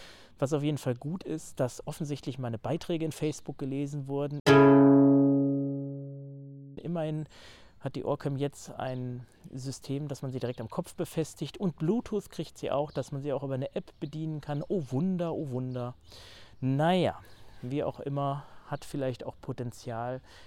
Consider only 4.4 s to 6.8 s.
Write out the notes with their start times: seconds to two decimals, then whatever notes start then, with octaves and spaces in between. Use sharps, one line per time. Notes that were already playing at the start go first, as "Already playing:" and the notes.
4.46 C#3 C#4 E4 A4